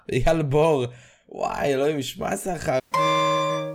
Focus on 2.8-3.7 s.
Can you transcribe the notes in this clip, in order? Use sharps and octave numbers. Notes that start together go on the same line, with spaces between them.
D#3 C#5 C6 D6